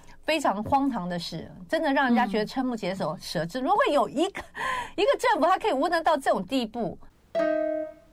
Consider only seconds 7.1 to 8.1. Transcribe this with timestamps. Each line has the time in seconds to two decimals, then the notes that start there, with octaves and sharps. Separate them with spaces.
7.35 D#4 E5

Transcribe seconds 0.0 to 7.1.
非常荒唐的事，真的让人家觉得瞠目结舌舌。怎么会有一个一个政府，它可以无能到这种地步？